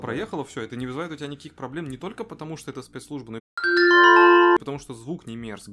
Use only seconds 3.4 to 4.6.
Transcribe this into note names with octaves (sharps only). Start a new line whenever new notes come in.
F6
F4 G6
F6 A6
A4 D5 F5 C6
B5
F4 A5